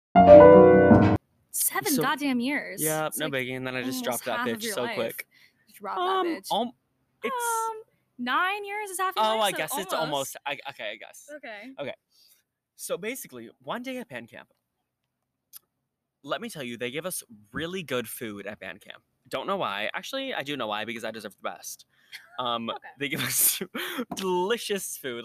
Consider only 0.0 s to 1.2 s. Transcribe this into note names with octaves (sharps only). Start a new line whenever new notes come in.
F#2 F5
D5
D#3
B4
F#3
F#2
G#2